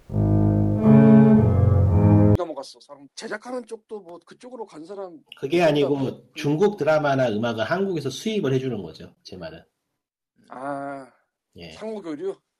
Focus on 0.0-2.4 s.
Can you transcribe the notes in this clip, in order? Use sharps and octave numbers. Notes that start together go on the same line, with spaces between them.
G#1
C#3 A3
F#1 A#2
E2 G#2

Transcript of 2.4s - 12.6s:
넘어갔어 사람 제작하는 쪽도 뭐 그쪽으로 간 사람 그게 아니고 중국 드라마나 음악을 한국에서 수입을 해주는 거죠. 제 말은. 아 예, 상호 교류